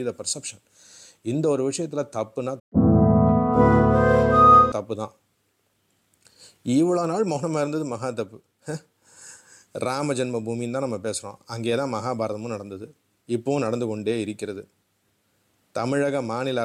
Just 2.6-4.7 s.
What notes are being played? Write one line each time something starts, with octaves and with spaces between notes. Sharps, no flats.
E1 A2 A3 B3
D2 A2 B4
C5
D#6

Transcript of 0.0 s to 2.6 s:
பி த பர்செப்ஷன் இந்த ஒரு விஷயத்தில் தப்புனா